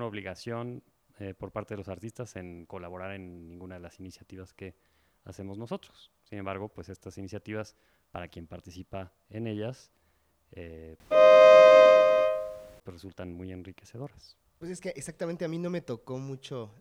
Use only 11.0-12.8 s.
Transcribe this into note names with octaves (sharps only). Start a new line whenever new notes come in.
C5 D#5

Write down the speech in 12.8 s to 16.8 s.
pues resultan muy enriquecedoras. Pues es que exactamente a mí no me tocó mucho